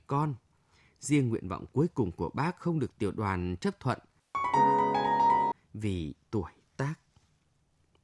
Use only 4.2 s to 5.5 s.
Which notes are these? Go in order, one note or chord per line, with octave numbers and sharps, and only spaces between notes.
C#6
B5
C#3 G#3 B3 A#5
B5
G#5
A#5
A#5
B5